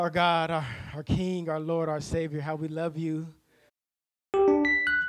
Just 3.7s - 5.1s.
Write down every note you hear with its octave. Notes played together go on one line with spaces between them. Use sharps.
G4
D4
B6
F#6